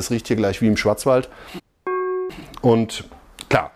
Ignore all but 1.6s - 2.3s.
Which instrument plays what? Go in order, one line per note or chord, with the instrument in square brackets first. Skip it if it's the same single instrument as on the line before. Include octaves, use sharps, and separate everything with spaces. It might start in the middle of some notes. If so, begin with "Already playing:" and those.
[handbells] F#4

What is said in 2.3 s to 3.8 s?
Und klar,